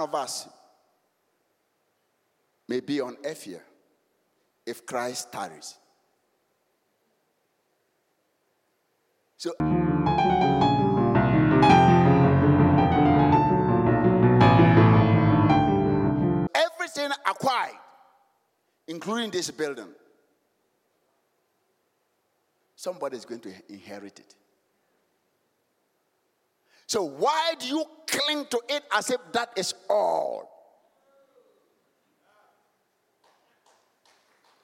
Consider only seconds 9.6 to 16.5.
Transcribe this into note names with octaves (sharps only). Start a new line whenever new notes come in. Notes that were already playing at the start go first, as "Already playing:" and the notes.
Already playing: D#2
F3
D3
D2 G#5
G5
F#3
F#5
C#3 G5
A#1 G#5
G3
A#2
C2
D#3
C3
G#5
F2 G5
F3
C#3
F#1
D3
F2
E1 G5
D3 F#5
F5
D2 G#5
B1 A5
F#3
A#2
B1
F#3
B2
A1 G#5
E3
A2
G#1
D#3
G2
D2 G5
G3
D3
C2
F3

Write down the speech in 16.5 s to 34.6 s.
everything acquired, including this building, somebody is going to inherit it. So why do you cling to it as if that is all?